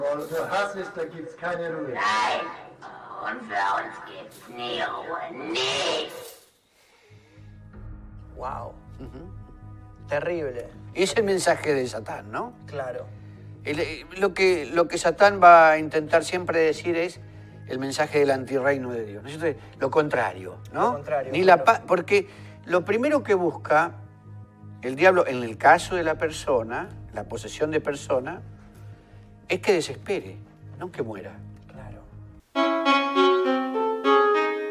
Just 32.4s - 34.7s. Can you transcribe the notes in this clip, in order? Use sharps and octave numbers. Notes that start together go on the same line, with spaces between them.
C#4 E4
C#4
C#4 F#4
C4
A4
C#4 G#4
D#4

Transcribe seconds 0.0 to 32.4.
wo nur Hass ist, da gibt's keine Ruhe. nein. Und für uns gibt's nie Ruhe. Nie. Wow. Terrible. Y es el mensaje de Satán, ¿no? Claro. El- eh, lo, que, lo que Satán va a intentar siempre decir es el mensaje del antirreino de Dios. Lo contrario, ¿no? Lo contrario, Ni la claro. pa- porque lo primero que busca el diablo, en el caso de la persona, la posesión de persona, es que desespere, no que muera. Claro.